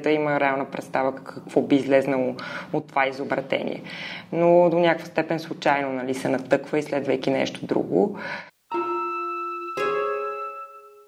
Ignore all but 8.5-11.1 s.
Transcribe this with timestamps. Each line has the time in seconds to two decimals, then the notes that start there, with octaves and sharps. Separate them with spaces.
8.72 F4 A#5 E6
9.77 G#4 C5 C#5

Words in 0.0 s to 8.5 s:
да има реална представа какво би излезнало от това изобретение. Но до някаква степен случайно нали, се натъква, изследвайки нещо друго